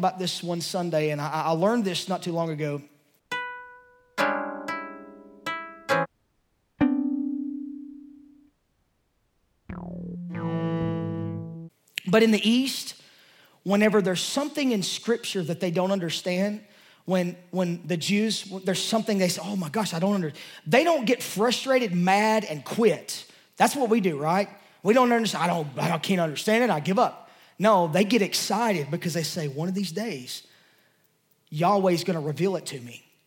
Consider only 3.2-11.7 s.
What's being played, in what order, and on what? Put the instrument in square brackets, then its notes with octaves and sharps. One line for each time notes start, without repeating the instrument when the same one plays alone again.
[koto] B4
G3 G#3 C#4 D4 E4 F4
E4
E4
E3 C4 C#4 G#4
[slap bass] B3 C4 D4
[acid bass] D#1 [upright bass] F3
[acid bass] A2 [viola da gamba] E3
[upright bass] G#2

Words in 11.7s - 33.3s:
but in the East, whenever there's something in Scripture that they don't understand, when, when the Jews, there's something they say, oh my gosh, I don't understand. They don't get frustrated, mad, and quit. That's what we do, right? We don't understand. I don't, I can't understand it. I give up. No, they get excited because they say, one of these days, Yahweh's gonna reveal it to me.